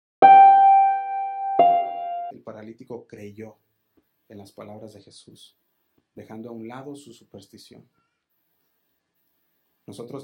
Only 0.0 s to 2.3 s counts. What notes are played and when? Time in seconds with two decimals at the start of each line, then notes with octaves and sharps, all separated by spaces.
0.22 G5
1.59 F5